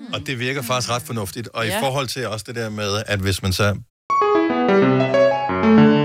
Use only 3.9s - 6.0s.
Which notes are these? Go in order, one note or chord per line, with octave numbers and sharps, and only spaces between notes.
C#6
G#4
E4
B3
G3
C3
E5
C#5
G#5
F#2
A3
D3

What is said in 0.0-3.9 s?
Og det virker faktisk ret fornuftigt. Og ja. i forhold til også det der med, at hvis man så